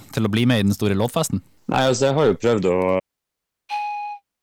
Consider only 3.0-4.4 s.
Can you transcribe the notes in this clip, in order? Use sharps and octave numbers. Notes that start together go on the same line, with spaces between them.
G#5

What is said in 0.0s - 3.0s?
til å bli med i den store lovfesten? Nei, altså Jeg har jo prøvd å,